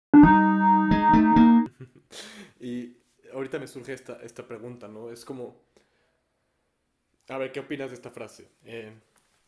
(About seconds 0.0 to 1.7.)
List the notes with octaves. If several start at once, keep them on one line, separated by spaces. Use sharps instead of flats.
D4
G3 D#4
G#3
A3
A#3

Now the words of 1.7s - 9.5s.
y ahorita me surge esta, esta pregunta, ¿no? Es como, a ver, ¿qué opinas de esta frase? Eh,